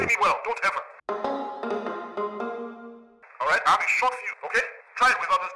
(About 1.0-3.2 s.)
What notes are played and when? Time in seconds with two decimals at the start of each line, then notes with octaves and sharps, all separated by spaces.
1.09 G#3
1.24 C#4
1.63 A#3
1.70 G#3
1.86 F3
2.17 G#3
2.40 A#3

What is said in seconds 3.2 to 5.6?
All right? I have a short fuse. Okay? Try it with others.